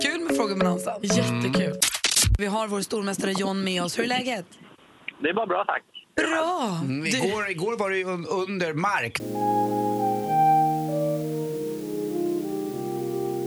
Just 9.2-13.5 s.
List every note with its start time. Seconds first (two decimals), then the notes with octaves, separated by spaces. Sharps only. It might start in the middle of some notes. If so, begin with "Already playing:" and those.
Already playing: A#2 G#3 C4 D#4
9.33 G#5
9.64 G#5
9.94 G5
10.25 D#3 A#3 D#4
10.86 D5
11.16 A#4
11.48 D3 F3 G#3 D#4
11.77 G#4
12.09 F4
12.39 G4
12.69 C3 G3 A#3 F4
13.00 G4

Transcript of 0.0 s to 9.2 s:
Kul med frågebonanzan. Jättekul. Vi har vår stormästare John med oss. Hur är läget? Det är bara bra, tack. Bra! Mm, igår, igår var du under mark